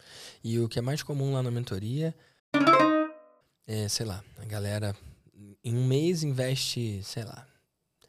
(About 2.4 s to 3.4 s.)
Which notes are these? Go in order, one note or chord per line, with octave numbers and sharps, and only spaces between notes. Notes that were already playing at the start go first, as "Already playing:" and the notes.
D4
C#4
E4
C5
D#4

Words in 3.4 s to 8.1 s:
é, sei lá, a galera em um mês investe, sei lá,